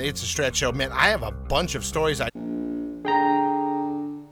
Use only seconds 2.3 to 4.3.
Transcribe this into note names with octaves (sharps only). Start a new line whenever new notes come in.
A#1
D3 G#4 G5 A#5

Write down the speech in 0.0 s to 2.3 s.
It's a stretch show. Man, I have a bunch of stories I